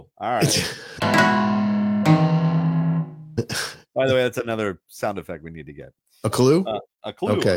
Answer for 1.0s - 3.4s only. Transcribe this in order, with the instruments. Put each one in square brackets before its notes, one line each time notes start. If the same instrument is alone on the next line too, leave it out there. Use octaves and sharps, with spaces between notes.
[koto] B2 [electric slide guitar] G#3 C5 E5
[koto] E4 F#4
[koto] D#3 [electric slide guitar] E3 C4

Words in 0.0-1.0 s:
All right.